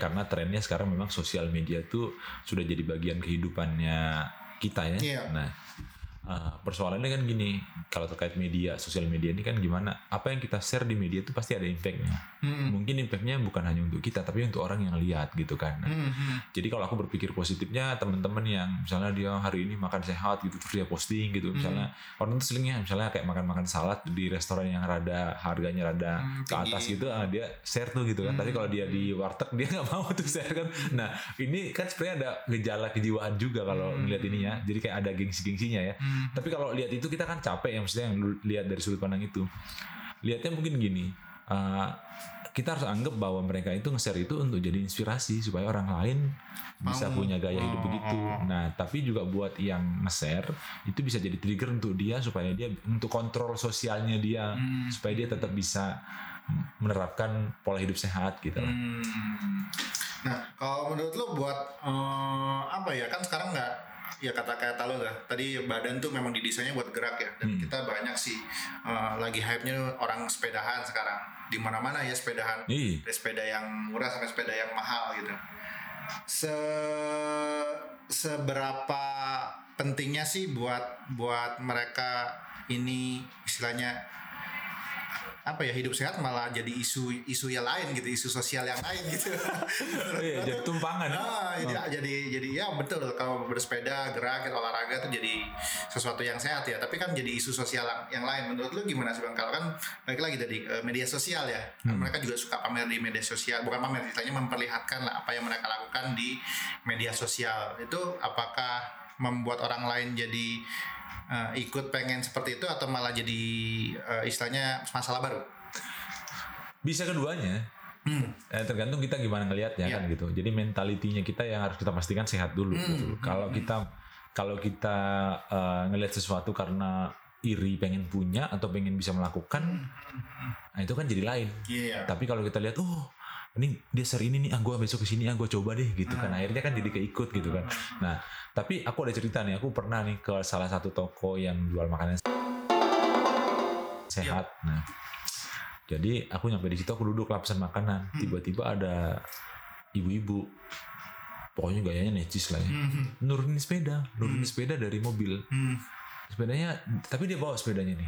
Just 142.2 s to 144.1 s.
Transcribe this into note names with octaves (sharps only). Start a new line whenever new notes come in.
B3
F4 A4
E4 G4
E4 G4
C4 E4
B3 D4
C4
B3
G3
F3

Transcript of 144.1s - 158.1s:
sehat. Nah, jadi aku nyampe di situ, aku duduk lapisan makanan. Tiba-tiba ada ibu-ibu, pokoknya gayanya necis lah ya. Nurunin sepeda, nurunin sepeda dari mobil. Hmm. Sepedanya, tapi dia bawa sepedanya nih.